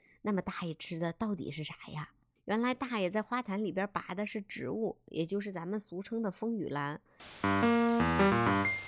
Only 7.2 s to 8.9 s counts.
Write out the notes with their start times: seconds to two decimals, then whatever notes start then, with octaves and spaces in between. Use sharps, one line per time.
7.44 G2
7.63 A#3
8.00 E2
8.19 G3
8.32 A#2
8.46 G2
8.65 C7